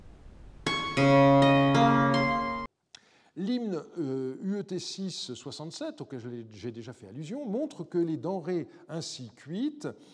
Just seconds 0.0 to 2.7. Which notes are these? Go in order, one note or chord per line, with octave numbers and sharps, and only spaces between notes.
C#6
C#3
D#5
A#3
C6